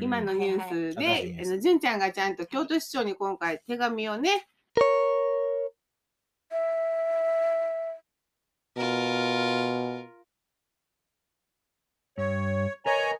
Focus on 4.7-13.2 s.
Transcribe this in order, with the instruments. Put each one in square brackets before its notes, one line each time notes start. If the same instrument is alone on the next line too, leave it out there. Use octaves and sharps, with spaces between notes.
[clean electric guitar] A#4 C#5
[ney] E5
[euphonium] B2 [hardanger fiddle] F4 A#4
[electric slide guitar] G2 [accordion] C#5
[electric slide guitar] A#4 B4 D#5 [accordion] C#5 G#5 A#5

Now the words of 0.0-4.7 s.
今のニュースはいはい。で、あの、純ちゃんがちゃんと京都市長に今回手紙をね、